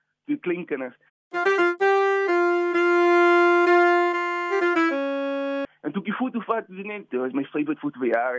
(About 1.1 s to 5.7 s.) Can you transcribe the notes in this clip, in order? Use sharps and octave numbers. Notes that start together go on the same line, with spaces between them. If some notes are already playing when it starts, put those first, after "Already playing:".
F4
G4
F4
G4
F4
F4
F4
F4
G4
F4
E4
C#4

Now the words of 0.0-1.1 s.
Twee klein kinders.